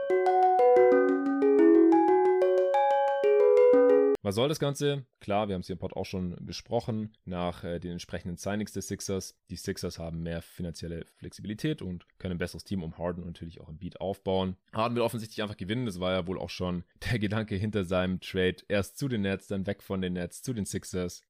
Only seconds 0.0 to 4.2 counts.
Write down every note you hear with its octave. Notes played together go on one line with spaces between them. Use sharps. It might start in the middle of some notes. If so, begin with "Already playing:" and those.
Already playing: C#5
F#4
F#5
F#5
B4
F#4
C#4
C#4
C#4
G#4
E4
F#4
G#5
F#4
F#4
C#5
C#5
G#5
C#5
C#5
G#4
B4
B4
C#4
G#4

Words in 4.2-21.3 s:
Was soll das Ganze? Klar, wir haben es hier im Pod auch schon besprochen, nach äh, den entsprechenden Signings des Sixers. Die Sixers haben mehr finanzielle Flexibilität und können ein besseres Team um Harden und natürlich auch im Beat aufbauen. Harden will offensichtlich einfach gewinnen. Das war ja wohl auch schon der Gedanke hinter seinem Trade. Erst zu den Nets, dann weg von den Nets zu den Sixers.